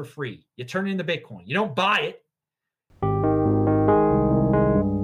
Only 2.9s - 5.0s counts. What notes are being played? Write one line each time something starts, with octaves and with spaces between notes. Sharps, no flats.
G#1 G4
D#3
G#1
D#3
G#3 G#4
C2
C2
G#3
G2